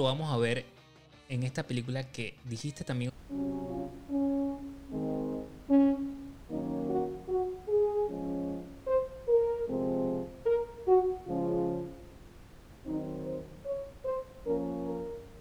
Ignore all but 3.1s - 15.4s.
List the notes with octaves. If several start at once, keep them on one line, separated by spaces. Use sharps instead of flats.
C3 F#3 C#4
F4
C#4
D#3 G#3 C4
C#4
D#3 F#3 A#3 C#4 D#4
F#4
F#4
G#4
F3 G#3 C#4
C5
A#4
C3 F3 G#3 C4
A#4
F#4
C#3 F3 G#3 C#4 F4
D#3 F#3 C4 D#4
C5
C#5
C5
F3 A#3 C#4 A#4
A#4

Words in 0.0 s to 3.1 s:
lo vamos a ver en esta película que dijiste también